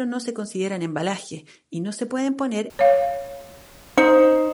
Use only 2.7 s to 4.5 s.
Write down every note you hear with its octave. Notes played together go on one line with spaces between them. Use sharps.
C#5 F5
D#4 C5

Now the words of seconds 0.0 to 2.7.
no se consideran embalaje y no se pueden poner